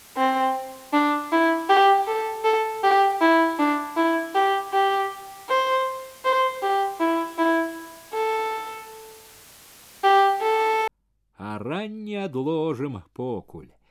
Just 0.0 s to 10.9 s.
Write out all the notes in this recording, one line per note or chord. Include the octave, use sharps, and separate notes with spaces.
C4
D4
E4
G4
A4
A4
G4
E4
D4
E4
G4
G4
C5
C5
G4
E4
E4
A4
G4
A4